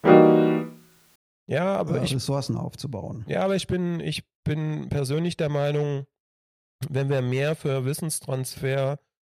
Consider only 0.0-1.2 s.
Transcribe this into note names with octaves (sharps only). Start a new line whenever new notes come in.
E3 G3 A#3 D#4 F#4